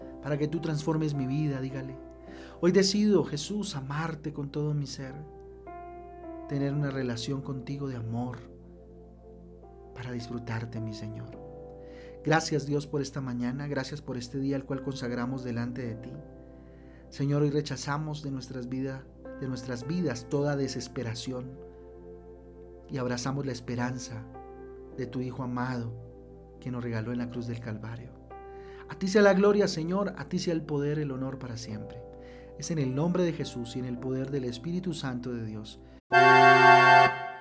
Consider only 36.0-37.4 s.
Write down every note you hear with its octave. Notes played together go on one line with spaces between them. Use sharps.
C3 F#4 F5 A5 G6